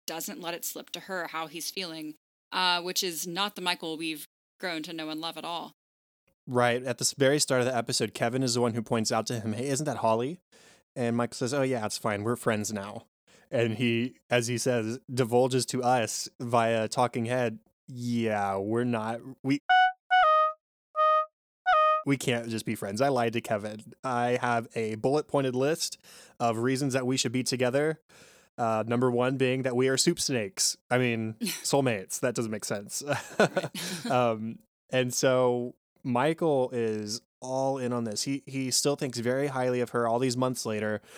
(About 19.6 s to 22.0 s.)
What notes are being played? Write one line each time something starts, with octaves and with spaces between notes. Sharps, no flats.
F#5
F#5
D#5
D#5
F#5
D#5